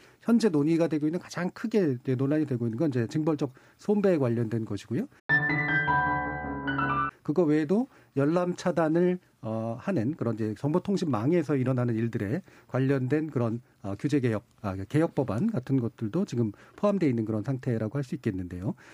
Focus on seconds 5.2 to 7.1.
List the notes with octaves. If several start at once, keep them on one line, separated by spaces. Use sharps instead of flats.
D3 A6
D3 B6
D3 G6
D2 B5
D2
D2
C#2
C#3 F#6
C#2 E6
D6